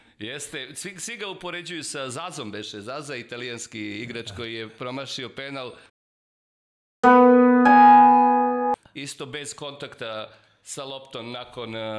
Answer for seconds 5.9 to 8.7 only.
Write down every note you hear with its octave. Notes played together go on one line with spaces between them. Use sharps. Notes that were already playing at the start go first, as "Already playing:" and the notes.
B3
G#5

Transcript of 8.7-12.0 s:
isto bez kontakta sa loptom nakon,